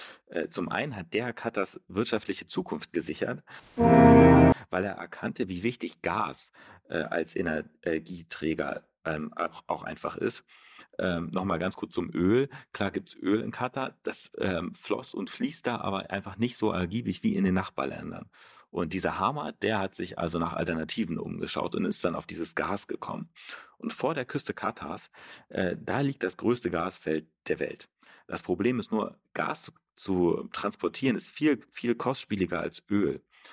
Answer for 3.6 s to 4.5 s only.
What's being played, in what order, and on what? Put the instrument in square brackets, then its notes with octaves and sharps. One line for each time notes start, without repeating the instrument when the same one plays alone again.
[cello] E2 C3 [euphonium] A#3
[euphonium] D#3